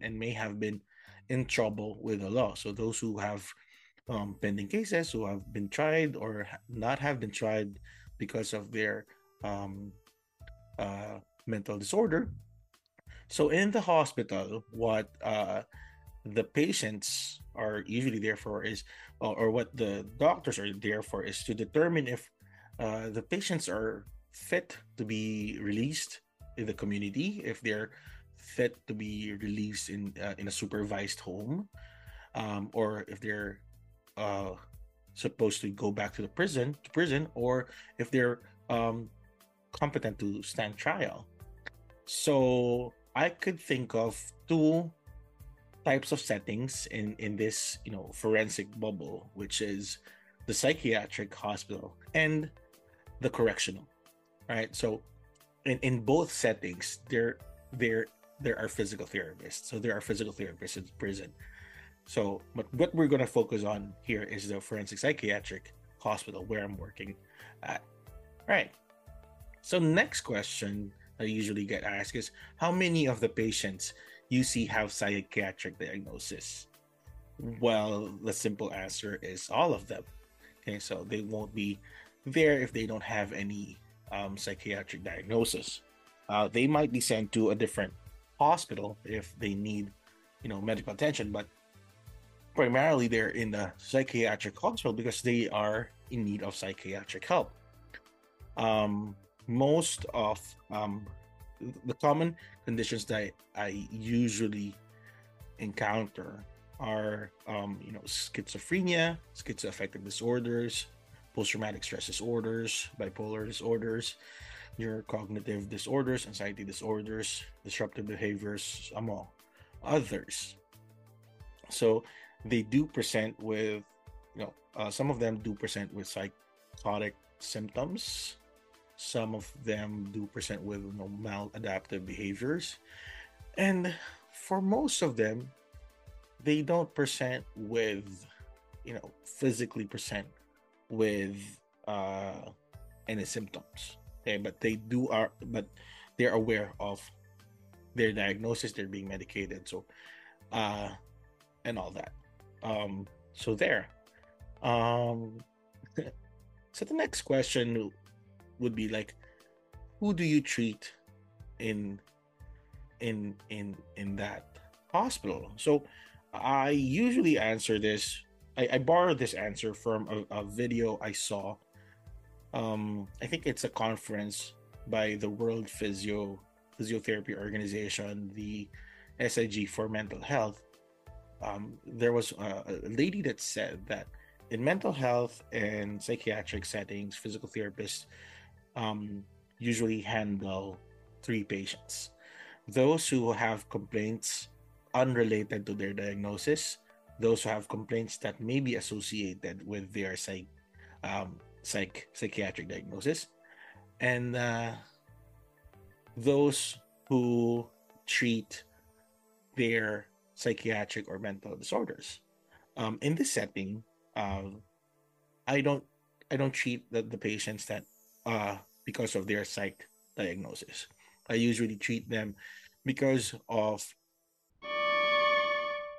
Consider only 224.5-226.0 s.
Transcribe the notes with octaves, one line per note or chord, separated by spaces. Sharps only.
D5 C#6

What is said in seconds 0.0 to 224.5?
and may have been in trouble with the law. So those who have um, pending cases who have been tried or not have been tried because of their um, uh, mental disorder. So in the hospital, what uh, the patients are usually there for is, or, or, what the doctors are there for, is to determine if uh, the patients are fit to be released in the community, if they're fit to be released in uh, in a supervised home, um, or if they're uh, supposed to go back to the prison to prison, or if they're um, competent to stand trial. So I could think of two types of settings in in this you know forensic bubble, which is the psychiatric hospital and the correctional, right? So in, in both settings, there there there are physical therapists. So there are physical therapists in prison. So, but what we're going to focus on here is the forensic psychiatric hospital where I'm working at. Right. So, next question I usually get asked is how many of the patients you see have psychiatric diagnosis? Well, the simple answer is all of them. Okay, so they won't be there if they don't have any um, psychiatric diagnosis. Uh, they might be sent to a different hospital if they need, you know, medical attention, but primarily they're in the psychiatric hospital because they are in need of psychiatric help. Um, most of um, the common conditions that I usually encounter are, um, you know, schizophrenia, schizoaffective disorders, post-traumatic stress disorders, bipolar disorders, neurocognitive disorders, anxiety disorders, disruptive behaviors, among others. So they do present with, you know, uh, some of them do present with psychotic symptoms. Some of them do present with you know, maladaptive behaviors. And for most of them, they don't present with, you know, physically present with uh, any symptoms. Okay, but they do are but they're aware of their diagnosis, they're being medicated, so uh and all that. Um so there. Um so the next question would be like who do you treat in in in in that hospital? So I usually answer this I, I borrowed this answer from a, a video I saw um, I think it's a conference by the World Physio Physiotherapy Organization, the SIG for mental health. Um, there was a, a lady that said that in mental health and psychiatric settings, physical therapists um, usually handle three patients. Those who have complaints unrelated to their diagnosis, those who have complaints that may be associated with their psych, um, psych psychiatric diagnosis, and uh, those who treat their psychiatric or mental disorders. Um, in this setting, uh, I don't I don't treat the, the patients that uh, because of their psych diagnosis. I usually treat them because of